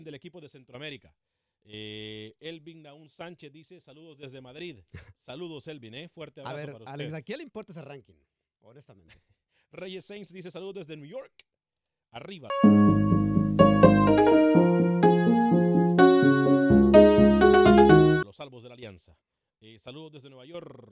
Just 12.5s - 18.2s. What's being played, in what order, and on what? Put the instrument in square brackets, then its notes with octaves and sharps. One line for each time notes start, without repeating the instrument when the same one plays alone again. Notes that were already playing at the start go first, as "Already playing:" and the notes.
Already playing: [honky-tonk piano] C#5
[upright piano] G#2
G#1
G#1
G#1
[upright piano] G#1 [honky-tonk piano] C#5
[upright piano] G#1 [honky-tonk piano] C5
[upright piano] D#4 [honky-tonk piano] A#4
[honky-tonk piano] G#4
A#4
[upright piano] D#4
F3
F3
[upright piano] F3 [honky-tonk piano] G#4
[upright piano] A#3
F3
F3
[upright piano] C#4 [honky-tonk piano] F#4
[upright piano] C#3
C#4
C#2
[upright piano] G#3 [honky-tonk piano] D#4
[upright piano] C#2
[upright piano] G#3 [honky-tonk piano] F#4
[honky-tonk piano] F#4
[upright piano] C#2 [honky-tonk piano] F4
[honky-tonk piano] G#4
[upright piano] D#3 [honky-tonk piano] F#4